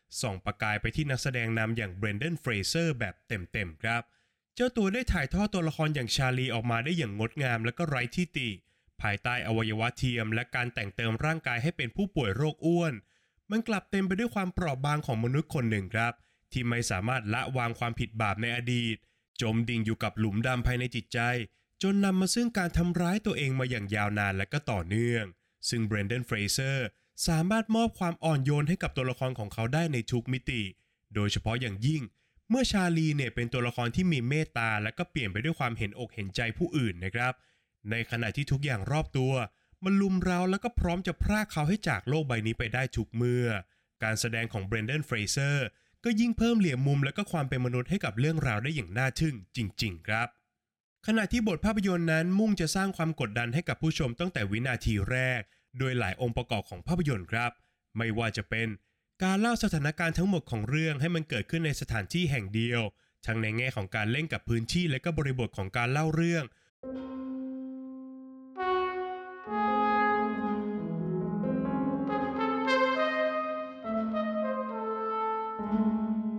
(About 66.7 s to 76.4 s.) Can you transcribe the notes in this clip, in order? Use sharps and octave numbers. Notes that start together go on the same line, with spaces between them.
C4
F#4
A3 G#4
C4
C4
A3
G#3
E3
F#3
G#3
C4
C#4
C4
C4 G#4
A4
C5
D#5
A3 E5
D#5
C5
A4
G#3
A3
G#3